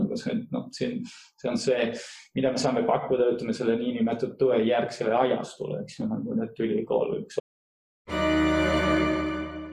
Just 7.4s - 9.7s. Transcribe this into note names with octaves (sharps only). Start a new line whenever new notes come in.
D#2 F#3 D#4 D5 D6 F#6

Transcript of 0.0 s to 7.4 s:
nagu see, noh, siin, see on see, mida me saame pakkuda, ütleme selle niinimetatud tõejärgsele ajastule, eks ju, nagu et ülikool võiks